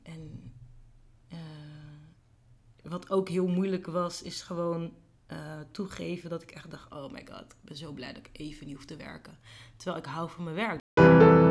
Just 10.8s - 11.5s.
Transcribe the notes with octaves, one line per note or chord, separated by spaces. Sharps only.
F2 C3 E3 G3 B4
A4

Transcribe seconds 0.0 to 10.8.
en eh, wat ook heel moeilijk was, is gewoon eh, toegeven dat ik echt dacht: oh my god, ik ben zo blij dat ik even niet hoef te werken. Terwijl ik hou van mijn werk.